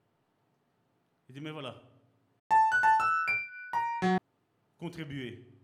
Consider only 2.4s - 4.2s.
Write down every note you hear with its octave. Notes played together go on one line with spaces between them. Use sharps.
A5
F#6
A5
E6
D7
A#5
F#3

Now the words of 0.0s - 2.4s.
Il dit, mais voilà,